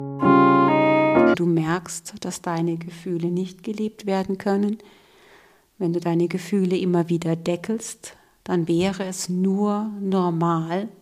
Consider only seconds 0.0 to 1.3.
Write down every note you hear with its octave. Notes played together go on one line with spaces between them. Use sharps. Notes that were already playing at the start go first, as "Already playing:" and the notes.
Already playing: C#3 C#4
C#3 G3 C#4 F4
D#4
A#3 C#4 F4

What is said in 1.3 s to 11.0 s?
du merkst, dass deine Gefühle nicht gelebt werden können. Wenn du deine Gefühle immer wieder deckelst, dann wäre es nur normal,